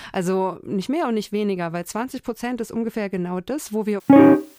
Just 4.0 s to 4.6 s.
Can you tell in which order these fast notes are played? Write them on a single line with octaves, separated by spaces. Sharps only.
C#4 C#5 D#4 G4